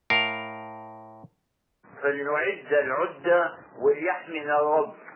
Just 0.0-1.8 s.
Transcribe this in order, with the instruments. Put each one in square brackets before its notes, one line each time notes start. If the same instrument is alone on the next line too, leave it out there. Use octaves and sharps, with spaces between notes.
[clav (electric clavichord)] A2 A#4 F5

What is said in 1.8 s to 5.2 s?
فلنعد العدة وليحمنا الرب.